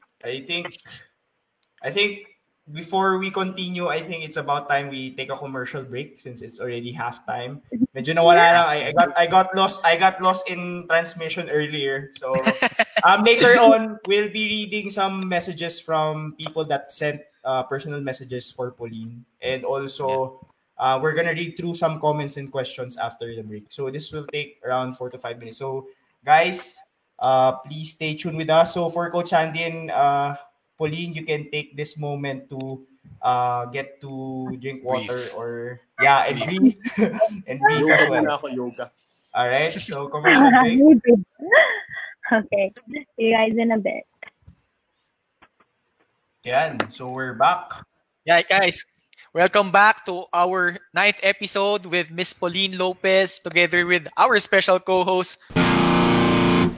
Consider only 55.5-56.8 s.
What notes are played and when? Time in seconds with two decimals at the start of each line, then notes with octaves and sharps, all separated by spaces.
55.56 F2 A#2